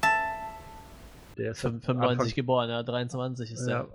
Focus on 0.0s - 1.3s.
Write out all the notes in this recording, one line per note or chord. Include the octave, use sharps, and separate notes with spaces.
E5 A5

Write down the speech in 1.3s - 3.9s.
Der ist halt 95 Anfang- geboren, ja, 23 ist ja, der.